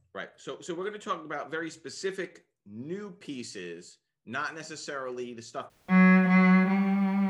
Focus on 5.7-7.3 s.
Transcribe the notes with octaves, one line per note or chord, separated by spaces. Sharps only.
F#3
F#3
G3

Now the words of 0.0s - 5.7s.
right. So so we're going to talk about very specific new pieces, not necessarily the stuff